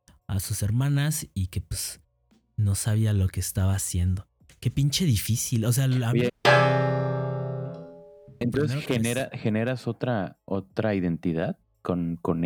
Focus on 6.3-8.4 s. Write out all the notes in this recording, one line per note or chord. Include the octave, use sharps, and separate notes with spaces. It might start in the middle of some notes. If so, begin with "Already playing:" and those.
F2 C3 E3 G#4 D5 G#5 D6